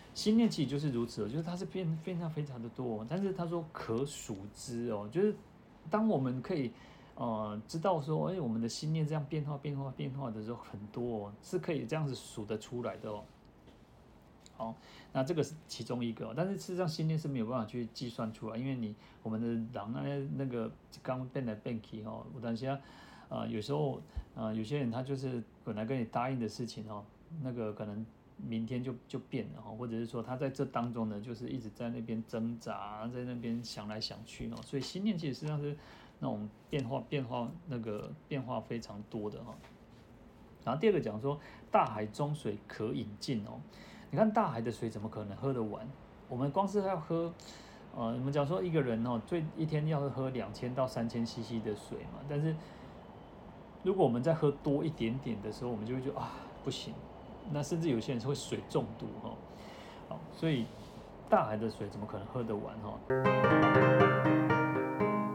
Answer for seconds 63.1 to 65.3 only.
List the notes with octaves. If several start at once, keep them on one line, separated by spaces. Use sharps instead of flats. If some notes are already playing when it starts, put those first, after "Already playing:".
Already playing: C3
G#3 C5 D#5
A#4 D5
D#3
D5 F5
C3
C5 D#5
C3 D5 F5
D#3 C5 D#5
D#3 A#4 D5
C3
G#3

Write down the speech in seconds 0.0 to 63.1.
心念其实就是如此，就是它是变非常非常的多，但是他说可数之哦，就是当我们可以呃知道说，哎，我们的心念这样变化变化变化的时候很多哦，是可以这样子数得出来的哦。好，那这个是其中一个，但是事实上心念是没有办法去计算出来，因为你我们的狼啊那个刚变来变去哈，我等下啊有时候啊有些人他就是本来跟你答应的事情哦，那个可能。明天就就变了哈，或者是说他在这当中呢，就是一直在那边挣扎，在那边想来想去哦，所以心念其实实际上是那种变化变化那个变化非常多的哈。然后第二个讲说，大海中水可饮尽哦，你看大海的水怎么可能喝得完？我们光是要喝，呃，我们讲说一个人哦，最一天要喝两千到三千 CC 的水嘛，但是 如果我们再喝多一点点的时候，我们就会觉得啊，不行。那甚至有些人是会水中毒哈，好，所以大海的水怎么可能喝得完哈？